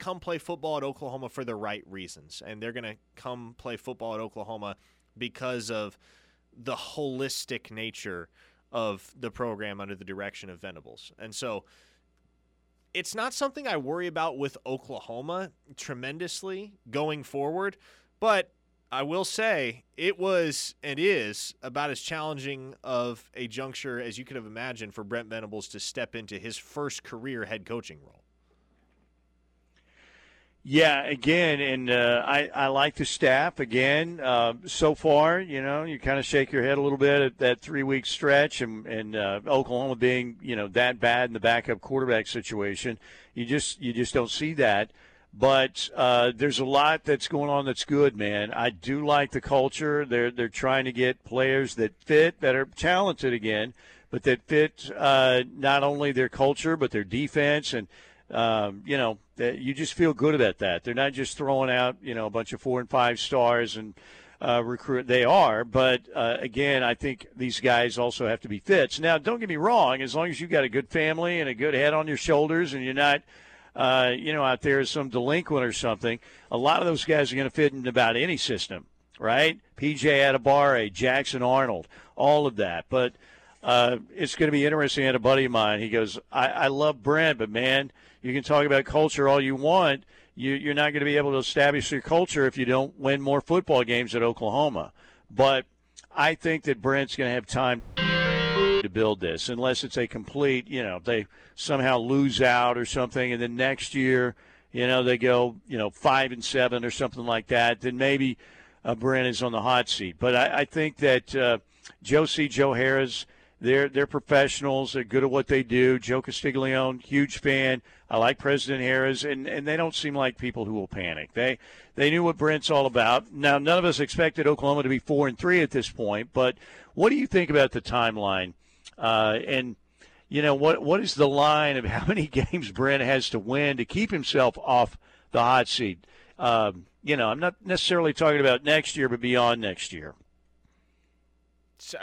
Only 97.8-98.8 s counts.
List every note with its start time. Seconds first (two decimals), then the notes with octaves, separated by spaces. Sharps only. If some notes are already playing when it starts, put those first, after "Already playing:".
97.98 D3 E3 G3 C5
98.25 A#4
98.56 G4